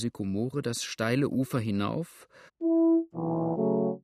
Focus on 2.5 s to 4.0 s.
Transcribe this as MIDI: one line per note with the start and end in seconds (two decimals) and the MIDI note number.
2.63 2.97 64
3.15 3.56 35
3.15 3.56 46
3.15 3.56 52
3.56 3.91 49
3.56 3.91 54
3.56 3.91 57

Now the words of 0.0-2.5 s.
Sykomore das steile Ufer hinauf,